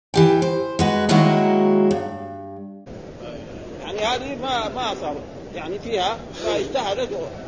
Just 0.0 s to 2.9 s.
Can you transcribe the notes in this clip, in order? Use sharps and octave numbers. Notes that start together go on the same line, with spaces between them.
E3 G4 G5
C5
G#3 F#4 B4
D#3 F#3 G#3 A#3 E4 F#4
G2